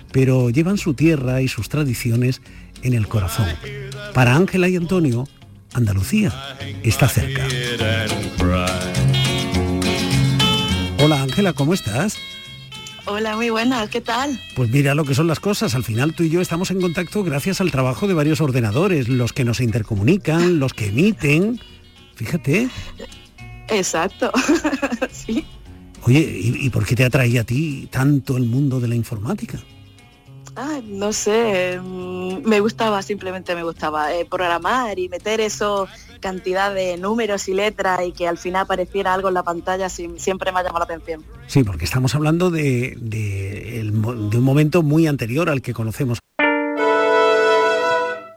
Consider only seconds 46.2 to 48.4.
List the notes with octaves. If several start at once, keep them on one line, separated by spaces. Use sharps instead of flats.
D4 A#4
G#2 B2 A4 B4 E5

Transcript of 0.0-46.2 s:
pero llevan su tierra y sus tradiciones en el corazón. Para Ángela y Antonio, Andalucía está cerca. Hola Ángela, ¿cómo estás? Hola, muy buenas, ¿qué tal? Pues mira lo que son las cosas. Al final tú y yo estamos en contacto gracias al trabajo de varios ordenadores, los que nos intercomunican, los que emiten. Fíjate. Exacto. sí. Oye, ¿y, ¿y, por qué te atraía a ti tanto el mundo de la informática? Ay, no sé, mm, me gustaba, simplemente me gustaba eh, programar y meter eso cantidad de números y letras y que al final apareciera algo en la pantalla siempre me ha llamado la atención. Sí, porque estamos hablando de, de, el, de, un momento muy anterior al que conocemos